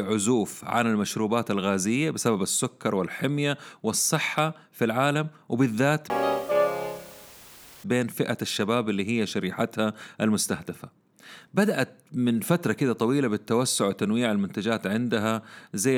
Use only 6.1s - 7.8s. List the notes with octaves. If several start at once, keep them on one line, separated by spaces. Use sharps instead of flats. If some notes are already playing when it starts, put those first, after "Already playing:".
Already playing: B2 G3 A#3 C#4
D#5
C#3 F3 G#3 D5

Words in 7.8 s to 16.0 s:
بين فئة الشباب اللي هي شريحتها المستهدفة. بدأت من فترة كده طويلة بالتوسع وتنويع المنتجات عندها زي